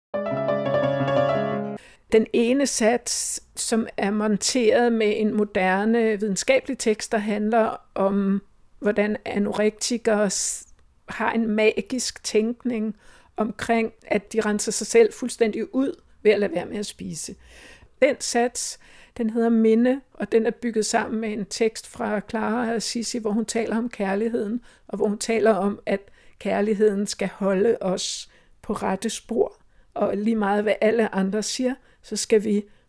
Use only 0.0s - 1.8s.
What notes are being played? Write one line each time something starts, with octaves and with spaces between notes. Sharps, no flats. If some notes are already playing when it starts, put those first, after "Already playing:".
G#3 D5
E5
C#3
E5
G#3 D5
C#3 C#5
D5
C#3 C#5
C#3
C#5
C#3 D5
E5
G#3
G#3